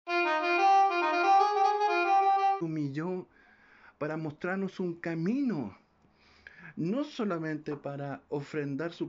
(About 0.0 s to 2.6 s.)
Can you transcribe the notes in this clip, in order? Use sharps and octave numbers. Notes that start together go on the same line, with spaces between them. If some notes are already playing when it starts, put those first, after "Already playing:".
F4
D#4
F4
G4
F4
D#4
F4
G4
G#4
G4
G#4
G#4
F4
G4
G4
G4